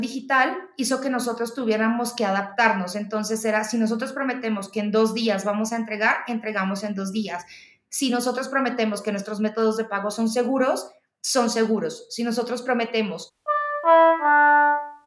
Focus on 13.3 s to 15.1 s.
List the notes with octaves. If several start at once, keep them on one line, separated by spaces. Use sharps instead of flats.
D5
E4
D4